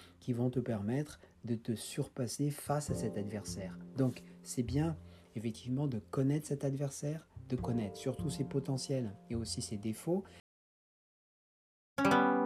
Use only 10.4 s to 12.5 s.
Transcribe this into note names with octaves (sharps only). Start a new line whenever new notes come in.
C#4
G3
B3